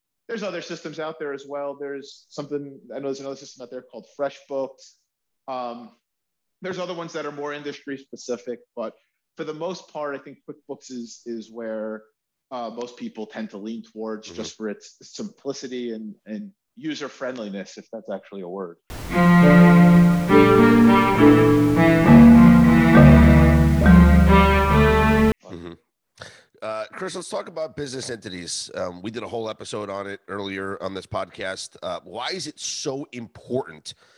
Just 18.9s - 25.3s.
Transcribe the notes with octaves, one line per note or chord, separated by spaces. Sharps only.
F3
D3 G3 D4 A4 D5
A#2 G3 A3 D4 A4
A#3
G3
A#2 E3 A3 D4 A4
E3
D2 D3 E3 G3 A#3
F3
E3
D2 D3 G3 A#3
D2 D3 F3 G3
G3
D2 D3 G3 A3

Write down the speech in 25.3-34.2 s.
Mm-hmm. Uh, Chris, let's talk about business entities. Um, we did a whole episode on it earlier on this podcast. Uh, why is it so important